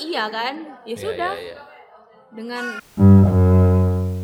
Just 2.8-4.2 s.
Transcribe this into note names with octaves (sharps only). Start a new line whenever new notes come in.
G2
F#2